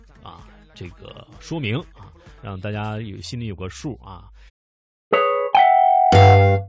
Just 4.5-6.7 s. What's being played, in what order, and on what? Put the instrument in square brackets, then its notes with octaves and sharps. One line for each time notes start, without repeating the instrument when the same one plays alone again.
[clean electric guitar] G#4 B4 C#5
E5 F#5 G5
[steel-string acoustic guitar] G2 F5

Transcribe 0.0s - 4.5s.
啊这个说明啊，让大家有心里有个数啊。